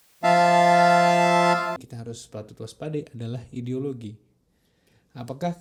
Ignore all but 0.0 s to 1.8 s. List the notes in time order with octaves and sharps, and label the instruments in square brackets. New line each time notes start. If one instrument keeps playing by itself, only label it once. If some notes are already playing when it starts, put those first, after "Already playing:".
[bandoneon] F3 F4 E5 F5 A5